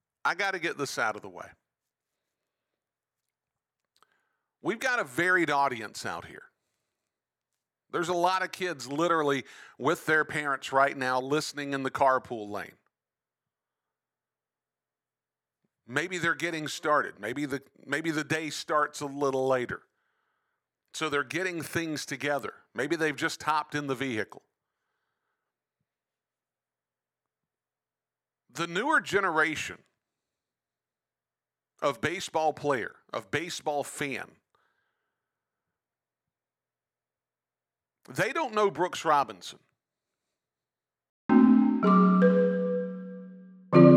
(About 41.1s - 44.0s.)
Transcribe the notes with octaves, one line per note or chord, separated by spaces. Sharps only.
A3 A#3 C4 D4 F#4
F#3 G#4 C6 D6
B4
D3 F3 C4 F4 G#4 D5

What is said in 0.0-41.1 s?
I got to get this out of the way. We've got a varied audience out here. There's a lot of kids literally with their parents right now listening in the carpool lane. Maybe they're getting started. Maybe the maybe the day starts a little later. So they're getting things together. Maybe they've just hopped in the vehicle. The newer generation of baseball player, of baseball fan, they don't know Brooks Robinson.